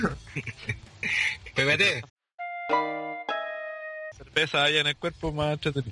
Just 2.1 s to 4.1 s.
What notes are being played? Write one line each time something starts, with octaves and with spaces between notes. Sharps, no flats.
F5
D#3 D5 B5
D#5 E5 G#5